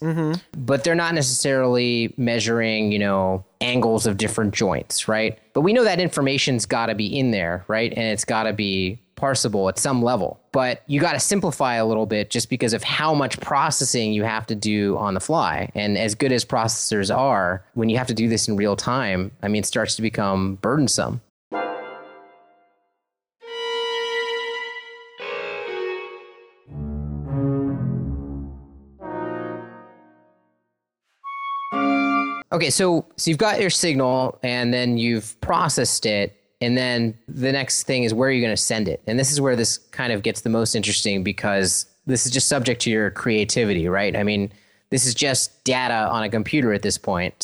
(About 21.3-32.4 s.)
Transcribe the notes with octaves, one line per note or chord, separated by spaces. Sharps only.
D#4 G4 A4 B4 C5 F5
A#4 B5
G#4 A#4 B4 C#5
F#4
D2
C#3
F1
C#2
A#2 F3 F#3 D#4
C#6
G#3 C#4 F5 D6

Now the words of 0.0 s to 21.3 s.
Mm-hmm. but they're not necessarily measuring you know angles of different joints right? But we know that information's got to be in there right? And it's got to be parsable at some level. But you got to simplify a little bit just because of how much processing you have to do on the fly. And as good as processors are, when you have to do this in real time, I mean, it starts to become burdensome.